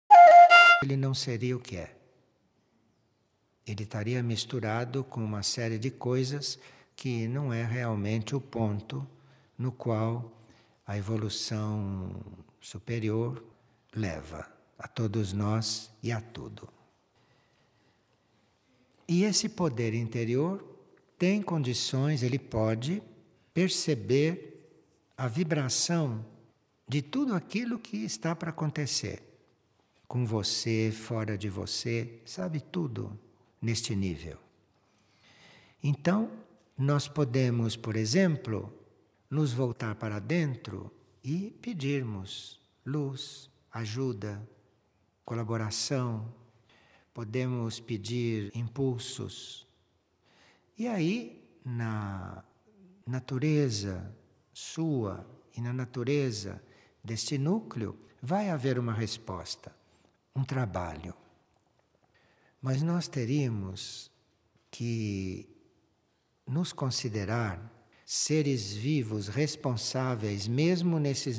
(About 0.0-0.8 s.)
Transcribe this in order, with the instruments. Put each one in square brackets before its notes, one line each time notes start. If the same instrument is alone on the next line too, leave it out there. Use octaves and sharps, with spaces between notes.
[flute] G#5
F5
D#5
F5
[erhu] F5